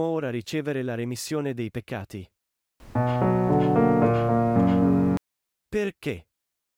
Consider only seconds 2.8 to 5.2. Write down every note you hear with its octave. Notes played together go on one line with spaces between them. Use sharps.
B2
F#3
D3
A#3
A#2
A#3
F#2
C#3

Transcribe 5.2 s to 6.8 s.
Perché?